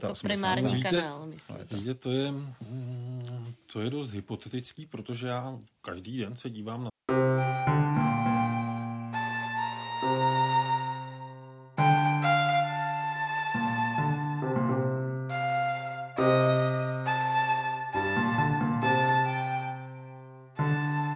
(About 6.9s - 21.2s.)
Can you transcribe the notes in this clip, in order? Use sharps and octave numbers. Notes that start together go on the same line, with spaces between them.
C3
G5
D3
A#2 G5
A#2
A5
A#5
C3
D3 G5
F5
A5
A#2
D3
C3
A#2
C3
F5
C3 D#5
A5
G2 A5
A#2
D3
A#2
C3 A5
G5
D3 A5